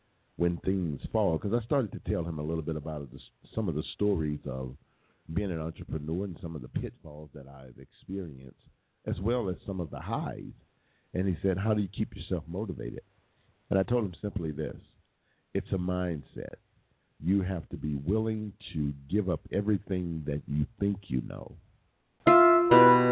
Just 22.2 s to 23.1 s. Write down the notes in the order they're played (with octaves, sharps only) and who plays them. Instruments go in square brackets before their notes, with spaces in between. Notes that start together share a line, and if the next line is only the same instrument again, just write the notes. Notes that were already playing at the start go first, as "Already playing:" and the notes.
[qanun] F4 [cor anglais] E5
[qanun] B2 E4 G4 [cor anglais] B4